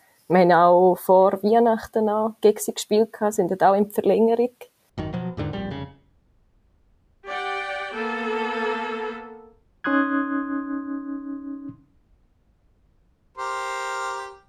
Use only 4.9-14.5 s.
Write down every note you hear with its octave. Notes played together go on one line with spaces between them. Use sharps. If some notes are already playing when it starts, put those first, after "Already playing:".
G#1 F#2 D#3
B2 F3 F#3
E2 G#2 D3 D#3
D1 A#1 G3
F1 C#3
G4 D5 F#5 G5
A#3 B3 A4
C#4 D#4 C6 D#6 F#6 G#6
G4 A#4 C5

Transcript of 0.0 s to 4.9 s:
Wir haben auch vor Weihnachten auch gegen sie gespielt, sind dort auch in der Verlängerung.